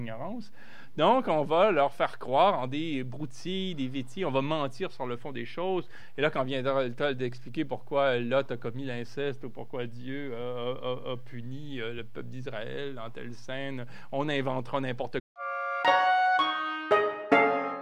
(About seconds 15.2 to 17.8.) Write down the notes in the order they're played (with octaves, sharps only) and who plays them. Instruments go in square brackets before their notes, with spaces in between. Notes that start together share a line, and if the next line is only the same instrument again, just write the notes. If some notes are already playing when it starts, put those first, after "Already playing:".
[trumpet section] C#5 F5 D6
[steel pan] C#5 A#5 [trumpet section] F#5
[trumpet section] D#4 [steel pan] C#6
[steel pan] G#4 D#5
[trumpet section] C4 D#5 G#5 [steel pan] C#4 A4 F5